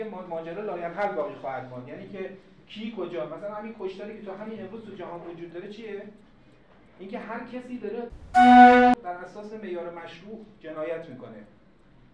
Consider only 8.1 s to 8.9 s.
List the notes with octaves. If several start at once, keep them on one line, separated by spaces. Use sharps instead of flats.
B3 F#5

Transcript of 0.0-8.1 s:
ماجرا لاینحل باقی خواهد ماند. یعنی که کی کجا؟ مثلا همین کشتاری که تو همین امروز تو جهان وجود داره چیه؟ اینکه هر کسی داره